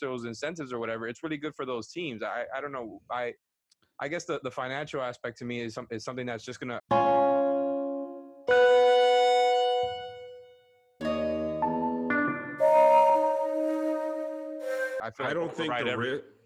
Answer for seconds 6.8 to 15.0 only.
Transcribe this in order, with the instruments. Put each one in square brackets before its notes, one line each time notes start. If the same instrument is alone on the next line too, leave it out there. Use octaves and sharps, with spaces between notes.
[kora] C#4 F4
[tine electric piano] B4 F#6 [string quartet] F#5
[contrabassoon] D#2 [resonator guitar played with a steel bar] C#5 D#5
[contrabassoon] E2 [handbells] A5
[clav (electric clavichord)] D4
[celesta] C#5 D#5 [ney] A#5
[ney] D#4
C5